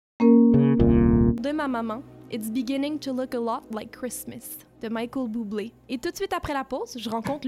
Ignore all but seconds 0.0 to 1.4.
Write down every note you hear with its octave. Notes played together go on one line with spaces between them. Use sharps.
A#3 C#4 A#4
C#3
D#1 C2 A#2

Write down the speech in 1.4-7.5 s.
de ma maman. It's beginning to look a lot like Christmas de Michael Bublé. Et tout de suite après la pause, je rencontre